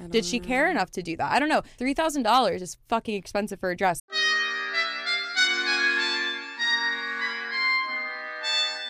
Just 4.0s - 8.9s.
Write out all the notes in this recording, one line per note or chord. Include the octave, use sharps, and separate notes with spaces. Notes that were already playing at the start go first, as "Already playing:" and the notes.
A#3 D4 G4 D#5
E5
F5
A#3 C#4 F4 F#5
G#5
A5
A#3 C#4 F#4 A#5
B5
C6
B3 D#4 G4
A5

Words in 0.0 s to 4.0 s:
Did she care enough to do that? I don't know. $3,000 is fucking expensive for a dress.